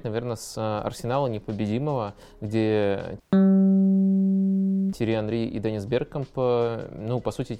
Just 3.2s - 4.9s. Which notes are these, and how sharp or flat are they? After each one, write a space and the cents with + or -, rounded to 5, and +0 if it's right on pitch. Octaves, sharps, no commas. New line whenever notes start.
G3 -30